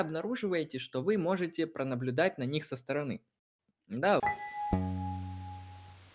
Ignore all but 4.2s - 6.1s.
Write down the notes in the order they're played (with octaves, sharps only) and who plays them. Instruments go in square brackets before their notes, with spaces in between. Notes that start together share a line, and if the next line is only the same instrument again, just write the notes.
[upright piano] G#5 B6
[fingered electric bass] F#2